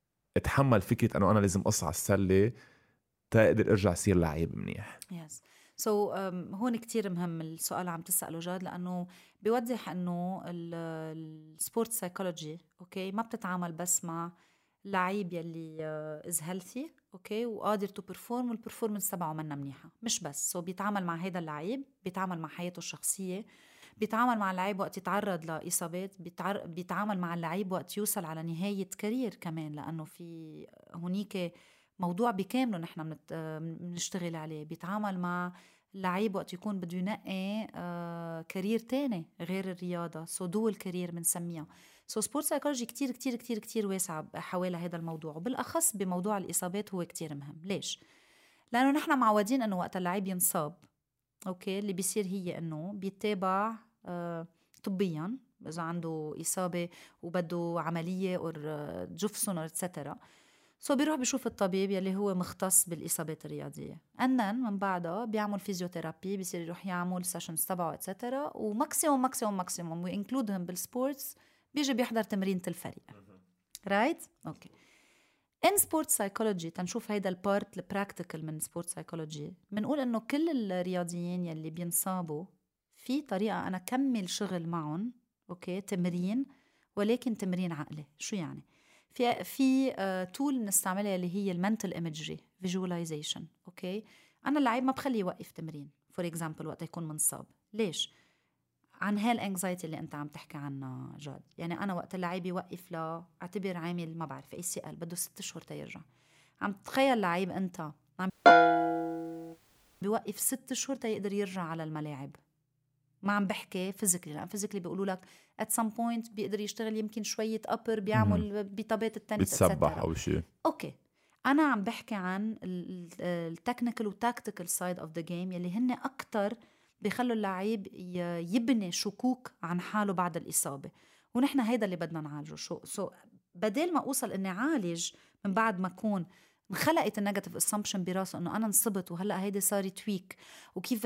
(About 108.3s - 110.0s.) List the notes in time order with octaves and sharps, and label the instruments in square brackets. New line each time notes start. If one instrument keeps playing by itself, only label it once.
[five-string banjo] E3 C4 B4 F5